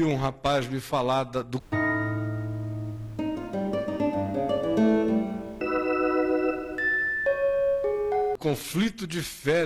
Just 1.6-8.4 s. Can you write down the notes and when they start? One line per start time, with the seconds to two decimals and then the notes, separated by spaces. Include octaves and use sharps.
1.72 A2 D#4 F6 A#6 C#7
3.19 D#4
3.37 F4
3.53 G3
3.73 D5
3.88 D#4
4.00 D4
4.13 G2
4.34 C#3
4.49 D5
4.63 E3
4.77 A3
5.08 G3
5.61 D#4 F#4 B4 E6
6.78 A6
7.26 C#5
7.84 G#4
8.12 F#5